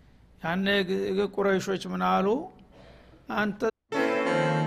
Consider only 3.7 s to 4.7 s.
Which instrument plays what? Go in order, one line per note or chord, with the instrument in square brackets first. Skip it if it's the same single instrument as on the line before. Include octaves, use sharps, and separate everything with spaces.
[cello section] A#2 E4 B4 [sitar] C4 C#4 A4
[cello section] D#3 A#3 [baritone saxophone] F3